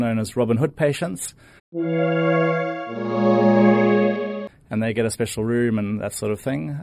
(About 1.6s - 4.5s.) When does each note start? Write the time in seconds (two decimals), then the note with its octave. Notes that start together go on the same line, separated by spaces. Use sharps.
1.75 E3 C#5 F5
2.89 A#2 G#3 G#4 C#5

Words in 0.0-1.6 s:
known as Robin Hood patients,